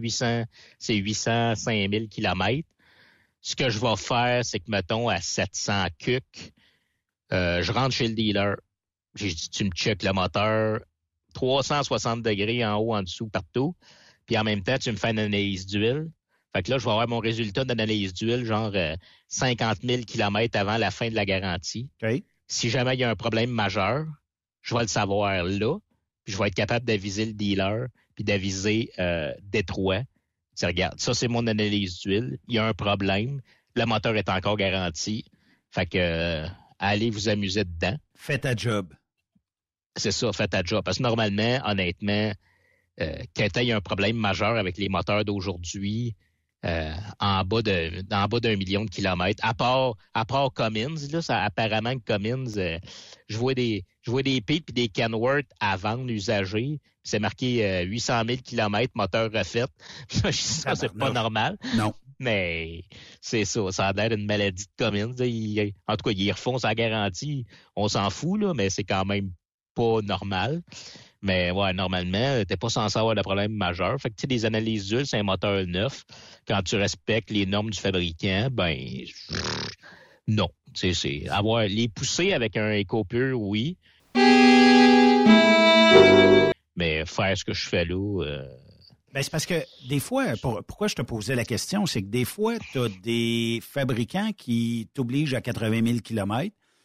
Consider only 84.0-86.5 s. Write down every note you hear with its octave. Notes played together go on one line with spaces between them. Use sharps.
B3 G4 G#4
A3 E4
G1 F#4 G4 A#4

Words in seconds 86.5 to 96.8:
mais faire ce que je fais là. Euh, ben, c'est parce que des fois, pourquoi je te posais la question, c'est que des fois, tu as des fabricants qui t'obligent à 80 000 km,